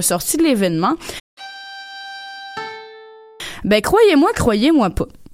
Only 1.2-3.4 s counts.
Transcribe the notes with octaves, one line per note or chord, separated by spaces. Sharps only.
G5
A4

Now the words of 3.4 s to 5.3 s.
Ben, croyez-moi, croyez-moi pas